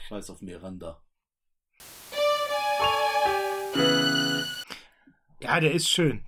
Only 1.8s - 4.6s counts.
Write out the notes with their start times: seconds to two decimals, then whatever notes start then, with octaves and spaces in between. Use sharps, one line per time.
2.13 D5
2.49 D5 G#5
2.80 A4 C#6 F7
3.26 G4
3.75 C#3 E3 B3 F#6